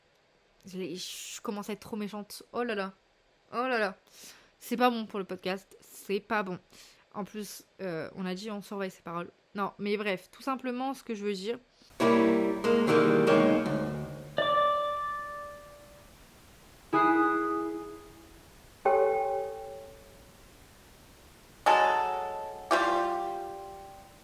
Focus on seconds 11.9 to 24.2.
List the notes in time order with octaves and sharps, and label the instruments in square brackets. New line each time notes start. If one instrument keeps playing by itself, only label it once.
[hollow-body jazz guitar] G3 A#3 E4 C#5
G#3 A#3
D#3 E3 G3 G#3 A#3
B1 G#3 A#3 D#4 C#5 G5
D2
[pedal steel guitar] D5 D6
[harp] E4 G#4 D#6 F#6 C7
[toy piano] G4 A4 C#5 G5 G#5 C6
[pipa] F#3 G#3 A4
G3 F4 G4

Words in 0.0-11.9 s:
je commence à être trop méchante. Oh là là. Oh là là. C'est pas bon pour le podcast. C'est pas bon. En plus, euh, on a dit on surveille ses paroles. Non, mais bref, tout simplement, ce que je veux dire,